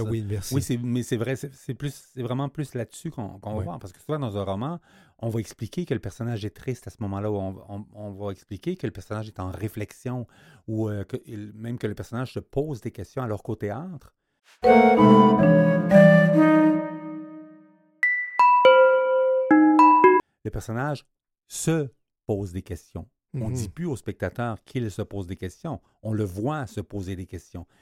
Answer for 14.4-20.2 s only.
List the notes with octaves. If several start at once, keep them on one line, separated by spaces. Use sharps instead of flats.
A3 A#3 B4 C5 F#5
C3 G#3 A3 D#4 B5
E3 F3 D4 C#5
E3 G3 D5
D#4
B6
B5
C5
D#4
B5
F#4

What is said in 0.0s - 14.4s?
passe. oui, merci. Oui, mais c'est vrai, c'est, plus, c'est vraiment plus là-dessus qu'on, qu'on va voir. Parce que souvent, dans un roman, on va expliquer que le personnage est triste à ce moment-là, où on, on- on va expliquer que le personnage est en réflexion, ou euh, que, même que le personnage se pose des questions, alors qu'au théâtre,